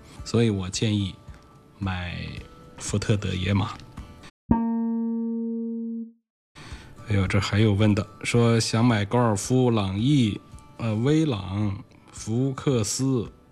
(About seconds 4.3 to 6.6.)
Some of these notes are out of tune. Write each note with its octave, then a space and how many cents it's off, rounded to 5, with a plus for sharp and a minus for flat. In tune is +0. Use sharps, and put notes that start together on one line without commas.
A#3 -30